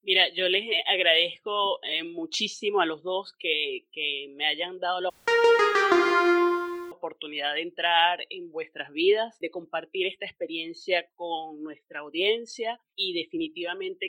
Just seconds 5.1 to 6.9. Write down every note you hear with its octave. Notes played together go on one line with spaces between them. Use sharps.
A#4
A#4
G#4
G4
F4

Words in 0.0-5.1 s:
Mira, yo les agradezco eh, muchísimo a los dos que, que, me hayan dado la